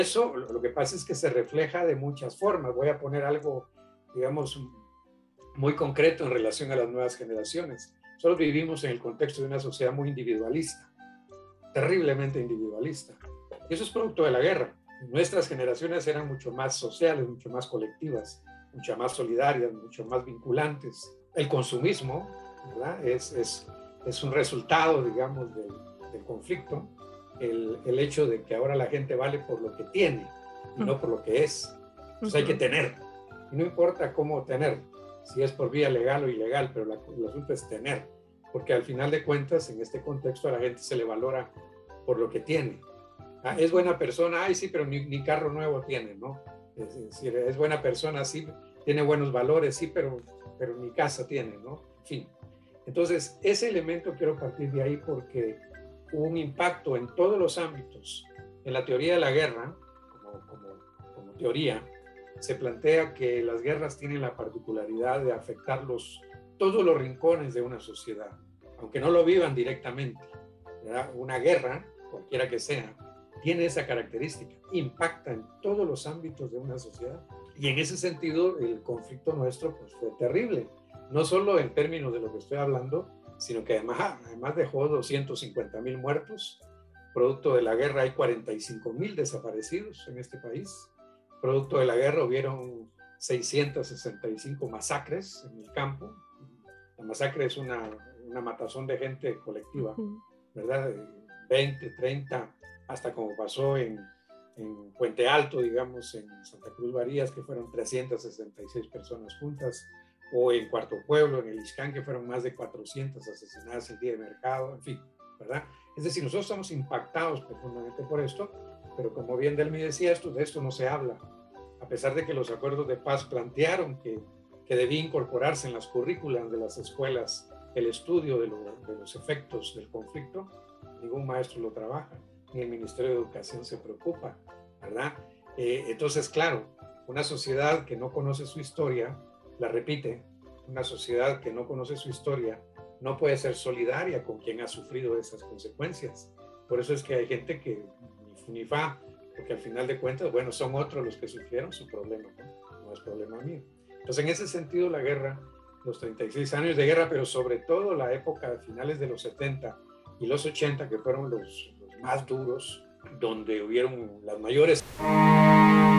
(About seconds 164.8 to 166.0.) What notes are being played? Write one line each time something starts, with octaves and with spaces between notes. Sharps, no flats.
D#3 G#3 D#4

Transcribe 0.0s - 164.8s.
eso lo que pasa es que se refleja de muchas formas. Voy a poner algo, digamos, muy concreto en relación a las nuevas generaciones. Nosotros vivimos en el contexto de una sociedad muy individualista, terriblemente individualista eso es producto de la guerra. Nuestras generaciones eran mucho más sociales, mucho más colectivas, mucho más solidarias, mucho más vinculantes. El consumismo ¿verdad? Es, es, es un resultado, digamos, del, del conflicto. El, el, hecho de que ahora la gente vale por lo que tiene y no por lo que es. Entonces hay que tener. Y no importa cómo tener, si es por vía legal o ilegal, pero la, el asunto es tener. Porque al final de cuentas, en este contexto, a la gente se le valora por lo que tiene Ah, es buena persona, ay sí, pero ni, carro nuevo tiene, ¿no? Es decir, es buena persona, sí, tiene buenos valores, sí, pero, pero ni casa tiene, ¿no? En fin. Entonces, ese elemento quiero partir de ahí porque hubo un impacto en todos los ámbitos. En la teoría de la guerra, como, como, teoría, se plantea que las guerras tienen la particularidad de afectar los, todos los rincones de una sociedad, aunque no lo vivan directamente. Una guerra, cualquiera que sea, tiene esa característica, impacta en todos los ámbitos de una sociedad. Y en ese sentido, el conflicto nuestro pues, fue terrible, no solo en términos de lo que estoy hablando, sino que además, además dejó 250 mil muertos. Producto de la guerra hay 45 mil desaparecidos en este país. Producto de la guerra hubieron 665 masacres en el campo. La masacre es una, una matazón de gente colectiva, ¿verdad? 20, 30, hasta como pasó en, en Puente Alto, digamos, en Santa Cruz Varías, que fueron 366 personas juntas, o en Cuarto Pueblo, en el Iscán, que fueron más de 400 asesinadas el día de mercado, en fin, ¿verdad? Es decir, nosotros estamos impactados profundamente por esto, pero como bien Delmi decía, esto, de esto no se habla. A pesar de que los acuerdos de paz plantearon que, que debía incorporarse en las currículas de las escuelas el estudio de, de los efectos del conflicto, ningún maestro lo trabaja ni el Ministerio de Educación se preocupa, ¿verdad? Eh, entonces, claro, una sociedad que no conoce su historia, la repite, una sociedad que no conoce su historia no puede ser solidaria con quien ha sufrido esas consecuencias. Por eso es que hay gente que ni fa, porque al final de cuentas, bueno, son otros los que sufrieron su problema, ¿no? no es problema mío. Entonces, en ese sentido, la guerra, los 36 años de guerra, pero sobre todo la época de finales de los 70 y los 80, que fueron los, más duros, donde hubieron las mayores